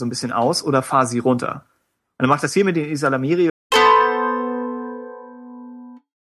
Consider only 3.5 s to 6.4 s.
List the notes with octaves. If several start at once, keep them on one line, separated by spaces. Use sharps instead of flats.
B3 A4 C5